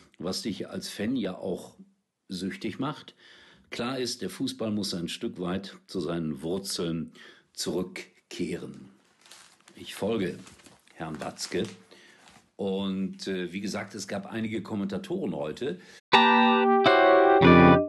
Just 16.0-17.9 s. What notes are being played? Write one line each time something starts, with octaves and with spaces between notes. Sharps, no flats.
A#3 G4 B4 A5 A#5
E4 F#4 C5 C#5 C#6
F2 C#3 D4 B4 D5 D#5